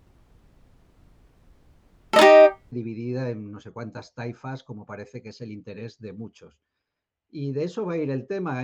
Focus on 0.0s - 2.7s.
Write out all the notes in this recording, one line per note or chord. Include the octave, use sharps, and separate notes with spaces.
D#4 G4 A4 D#5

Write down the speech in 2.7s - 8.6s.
dividida en no sé cuántas taifas, como parece que es el interés de muchos. Y de eso va a ir el tema.